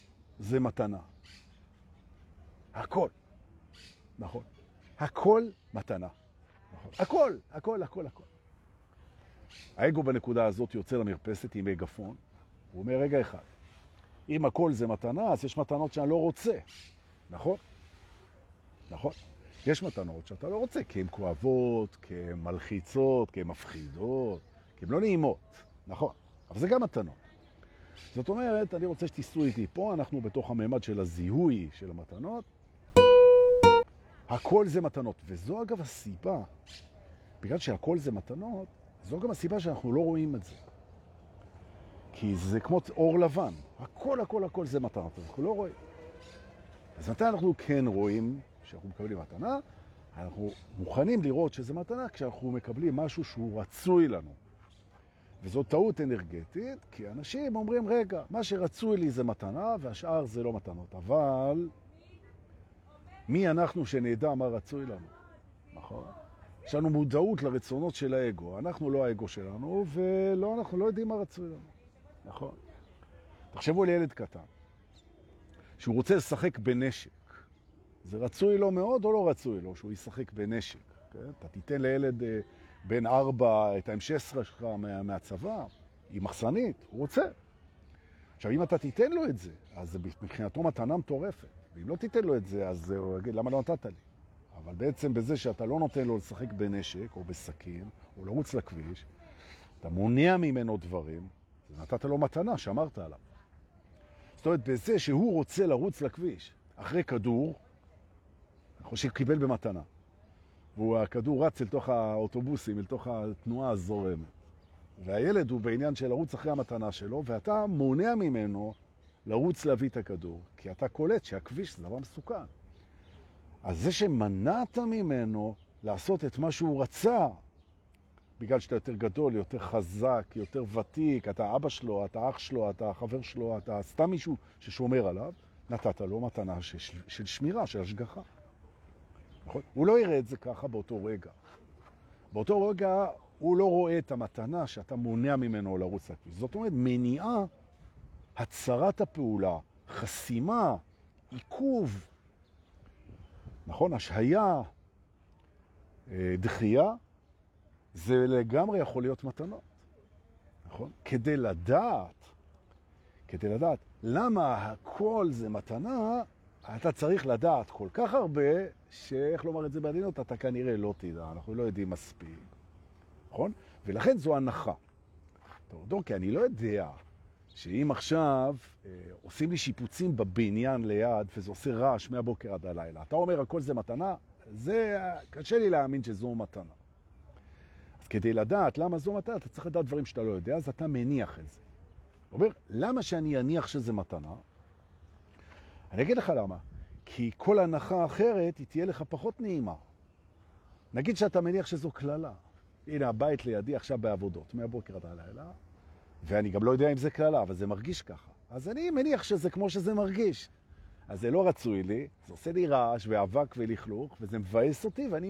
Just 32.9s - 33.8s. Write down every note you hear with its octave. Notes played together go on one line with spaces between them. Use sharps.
B4
A#4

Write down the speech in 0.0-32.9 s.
זה מתנה. הכל. נכון. הכל מתנה. נכון. הכל, הכל, הכל, הכל. האגו בנקודה הזאת יוצא למרפסת עם מגפון, הוא אומר, רגע אחד, אם הכל זה מתנה, אז יש מתנות שאני לא רוצה. נכון? נכון. יש מתנות שאתה לא רוצה, כי הן כואבות, כי הן מלחיצות, כי הן מפחידות, כי הן לא נעימות, נכון, אבל זה גם מתנות. זאת אומרת, אני רוצה שתיסעו איתי פה, אנחנו בתוך הממד של הזיהוי של המתנות,